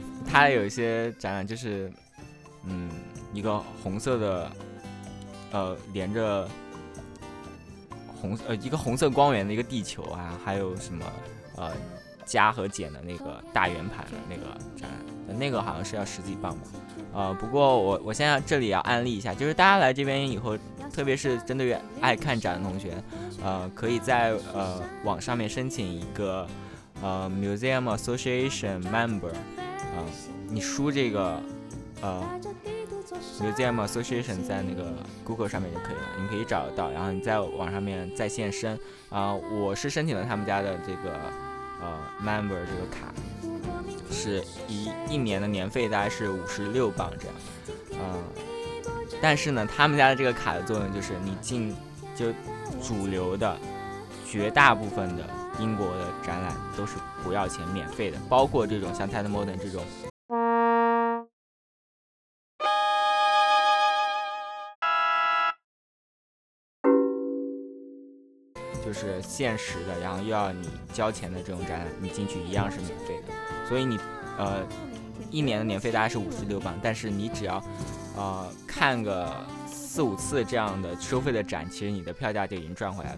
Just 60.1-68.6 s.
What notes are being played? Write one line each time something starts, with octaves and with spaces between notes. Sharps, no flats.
A#3
D#5 G#5
E5 F5 G#5 B5 E6
C#4 E4 F#4 G4 B4